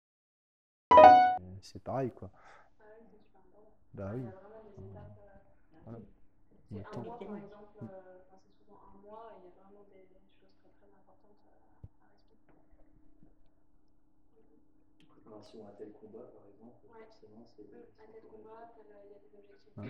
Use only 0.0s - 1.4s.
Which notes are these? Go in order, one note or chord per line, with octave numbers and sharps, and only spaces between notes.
B5
D#5
F#5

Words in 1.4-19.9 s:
c'est pareil. Quoi. Ah oui, c'est super important. Bah Il oui. y a vraiment des étapes. euh, Voilà. C'est un temps. mois, par exemple, euh, enfin, c'est souvent un mois, et il y a vraiment des choses très très importantes euh, à respecter. Préparation à tel combat, par exemple, Ouais. forcément, c'est. À tel combat, tel, euh, il y a des objectifs Ouais.